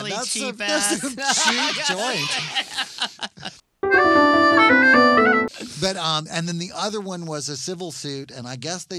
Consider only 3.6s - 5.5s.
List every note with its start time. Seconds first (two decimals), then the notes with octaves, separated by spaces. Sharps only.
3.83 G4
3.91 C5
3.94 F#4 D5
4.04 E4
4.15 D4
4.34 E4
4.52 E4
4.58 A4
4.69 C4 B4
4.82 C5
4.93 B3 D5
5.17 A3 E5
5.26 F#5
5.33 E5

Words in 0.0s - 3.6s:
really That's some, cheap that's some ass. cheap joint.